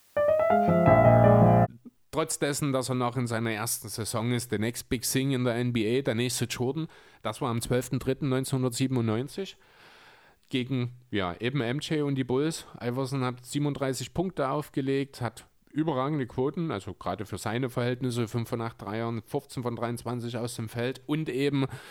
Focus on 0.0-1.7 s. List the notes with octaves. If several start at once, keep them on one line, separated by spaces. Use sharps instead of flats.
D5
D#5
E5
G#3 F5
F3 E5
A#1 E5
A#2 D#5
G#3 D5
F3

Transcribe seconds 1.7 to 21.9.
trotz dessen, dass er noch in seiner ersten Saison ist, der Next Big Thing in der NBA, der nächste Jordan. Das war am 12.03.1997 gegen, ja, eben MJ und die Bulls. Iverson hat 37 Punkte aufgelegt, hat überragende Quoten, also gerade für seine Verhältnisse, 5 von 8 Dreiern, 15 von 23 aus dem Feld und eben